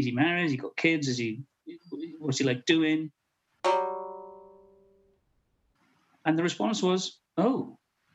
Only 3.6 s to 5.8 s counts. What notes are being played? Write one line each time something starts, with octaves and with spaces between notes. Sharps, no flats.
F#3 G3